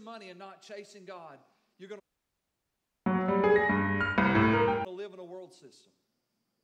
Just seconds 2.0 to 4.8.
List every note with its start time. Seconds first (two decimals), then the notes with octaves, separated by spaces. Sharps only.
3.06 F#3
3.28 G3
3.44 G#4
3.56 A#6
3.69 G2
4.01 F6
4.18 C2
4.35 A2
4.53 A#4
4.68 G5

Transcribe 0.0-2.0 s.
money and not chasing God, you're going